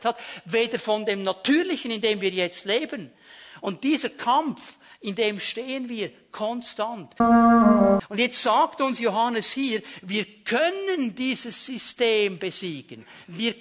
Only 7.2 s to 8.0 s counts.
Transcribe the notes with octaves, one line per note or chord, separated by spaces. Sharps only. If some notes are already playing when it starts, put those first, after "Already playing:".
Already playing: A#3
G#3
G3